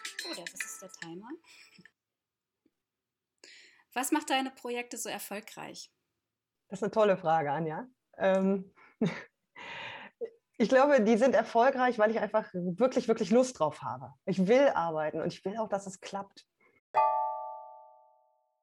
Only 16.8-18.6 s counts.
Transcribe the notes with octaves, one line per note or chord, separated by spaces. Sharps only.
D#5 E5 F#5 A5 D6